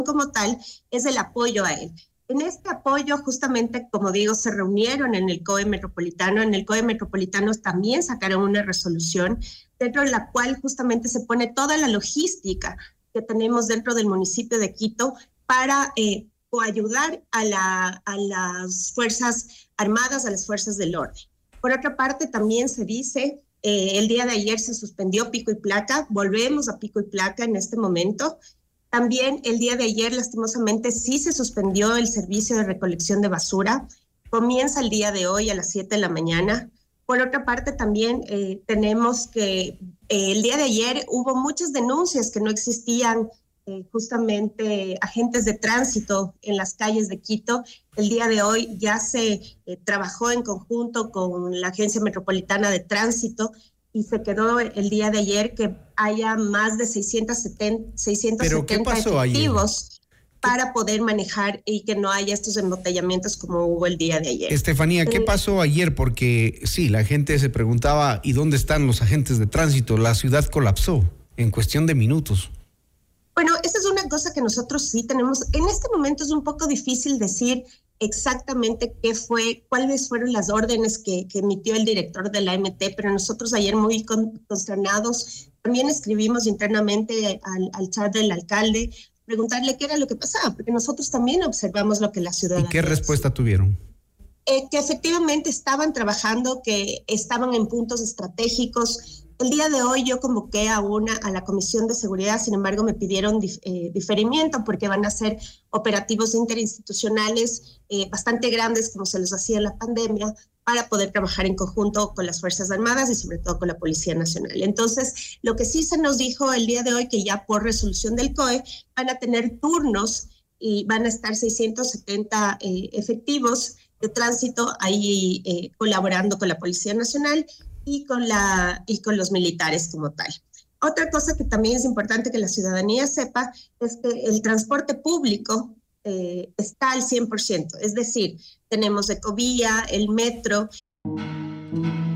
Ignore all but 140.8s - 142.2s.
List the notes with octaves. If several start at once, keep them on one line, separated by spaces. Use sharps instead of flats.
D#3
E3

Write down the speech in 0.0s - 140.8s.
como tal, es el apoyo a él. En este apoyo, justamente, como digo, se reunieron en el COE Metropolitano. En el COE Metropolitano también sacaron una resolución dentro de la cual justamente se pone toda la logística que tenemos dentro del municipio de Quito para eh, ayudar a, la, a las Fuerzas Armadas, a las Fuerzas del Orden. Por otra parte, también se dice, eh, el día de ayer se suspendió pico y placa, volvemos a pico y placa en este momento. También el día de ayer, lastimosamente, sí se suspendió el servicio de recolección de basura. Comienza el día de hoy a las 7 de la mañana. Por otra parte, también eh, tenemos que eh, el día de ayer hubo muchas denuncias que no existían eh, justamente agentes de tránsito en las calles de Quito. El día de hoy ya se trabajó en conjunto con la Agencia Metropolitana de Tránsito y se quedó el día de ayer que haya más de 670, 670 ¿Pero qué pasó efectivos para poder manejar y que no haya estos embotellamientos como hubo el día de ayer. Estefanía, ¿qué pasó ayer? Porque sí, la gente se preguntaba, ¿y dónde están los agentes de tránsito? La ciudad colapsó en cuestión de minutos. Bueno, esa es una cosa que nosotros sí tenemos. En este momento es un poco difícil decir exactamente qué fue, cuáles fueron las órdenes que, emitió el director de la MT, pero nosotros ayer muy consternados también escribimos internamente al, chat del alcalde preguntarle qué era lo que pasaba, porque nosotros también observamos lo que la ciudad. ¿Y qué respuesta tuvieron? Eh, que efectivamente estaban trabajando, que estaban en puntos estratégicos, el día de hoy yo convoqué a una a la Comisión de Seguridad, sin embargo me pidieron eh, diferimiento porque van a ser operativos interinstitucionales eh, bastante grandes como se los hacía en la pandemia para poder trabajar en conjunto con las Fuerzas Armadas y sobre todo con la Policía Nacional. Entonces, lo que sí se nos dijo el día de hoy que ya por resolución del COE van a tener turnos y van a estar 670 eh, efectivos de tránsito ahí colaborando con la Policía Nacional y con, la, y con los militares como tal. Otra cosa que también es importante que la ciudadanía sepa es que el transporte público eh, está al 100%, es decir, tenemos ecovía, el metro,